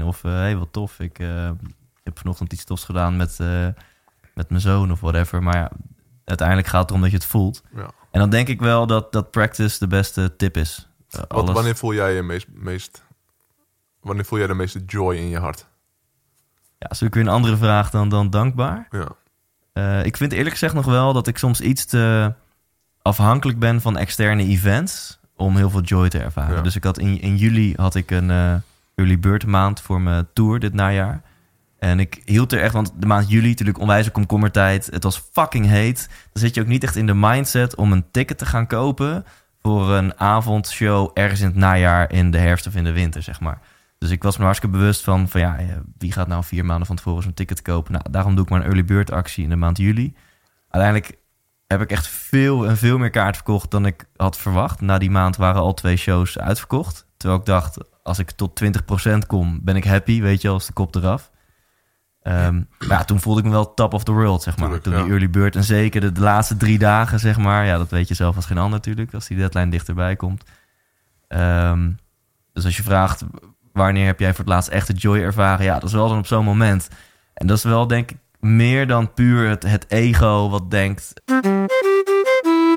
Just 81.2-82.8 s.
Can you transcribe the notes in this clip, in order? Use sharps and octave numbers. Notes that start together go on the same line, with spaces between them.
C4
G3
C5
G4
G4
C5
E4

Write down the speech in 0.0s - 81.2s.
Of, hé, hey, wat tof. Ik eh, heb vanochtend iets tofs gedaan met, eh, met mijn zoon of whatever. Maar ja, uiteindelijk gaat het erom dat je het voelt. ja. En dan denk ik wel dat, dat practice de beste tip is. Eh, Wat, wanneer voel jij je meest, meest... Wanneer voel jij de meeste joy in je hart? Ja, is ook weer een andere vraag dan, dan dankbaar. Ja. Eh, ik vind eerlijk gezegd nog wel dat ik soms iets te afhankelijk ben van externe events om heel veel joy te ervaren. Ja. Dus ik had in, in juli had ik een eh, early bird maand voor mijn tour dit najaar. En ik hield er echt, want de maand juli natuurlijk onwijs komkommertijd. Het was fucking heet. Dan zit je ook niet echt in de mindset om een ticket te gaan kopen voor een avondshow ergens in het najaar, in de herfst of in de winter, zeg maar. Dus ik was me hartstikke bewust van, van ja, eh, wie gaat nou vier maanden van tevoren zo'n ticket kopen? Nou, daarom doe ik maar een early bird actie in de maand juli. Uiteindelijk heb ik echt veel en veel meer kaart verkocht dan ik had verwacht. Na die maand waren al twee shows uitverkocht. Terwijl ik dacht, als ik tot 20% kom, ben ik happy, weet je, als de kop eraf. Ehm, maar ja, toen voelde ik me wel top of the world, zeg maar. Tuurlijk, toen ja. die early bird en zeker de, de laatste drie dagen, zeg maar. Ja, dat weet je zelf als geen ander natuurlijk, als die deadline dichterbij komt. Ehm, dus als je vraagt, wanneer heb jij voor het laatst echt de joy ervaren? Ja, dat is wel dan op zo'n moment. En dat is wel, denk ik, meer dan puur het, het ego wat denkt...